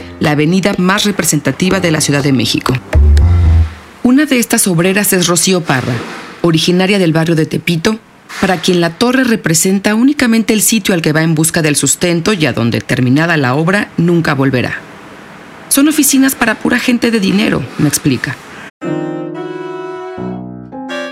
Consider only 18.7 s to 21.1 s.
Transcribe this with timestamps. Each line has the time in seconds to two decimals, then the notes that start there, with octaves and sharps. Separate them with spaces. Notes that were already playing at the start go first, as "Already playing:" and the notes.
18.82 D#3 F3 C4 D4
19.35 E4 F#4
20.18 B1
20.72 C4 G#5
20.89 F3 C#5 D5